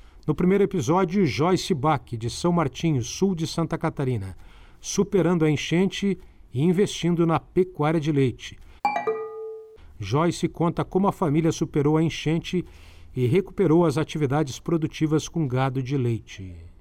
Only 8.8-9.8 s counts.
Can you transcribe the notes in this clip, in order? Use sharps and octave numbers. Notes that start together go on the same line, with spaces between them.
G#5
F5
A4